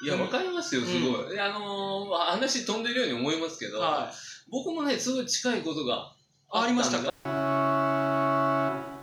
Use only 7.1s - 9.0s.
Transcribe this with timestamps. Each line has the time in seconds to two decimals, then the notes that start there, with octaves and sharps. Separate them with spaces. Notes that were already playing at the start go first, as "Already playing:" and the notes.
7.25 C#3 C#4 E4 F#4